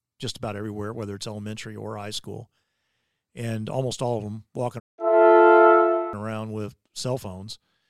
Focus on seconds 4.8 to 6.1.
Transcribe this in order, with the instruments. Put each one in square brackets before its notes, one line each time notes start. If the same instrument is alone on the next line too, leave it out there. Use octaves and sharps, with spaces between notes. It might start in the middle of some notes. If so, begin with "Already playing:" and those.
[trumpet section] F4 A4 E5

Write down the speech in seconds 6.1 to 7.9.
around with cell phones.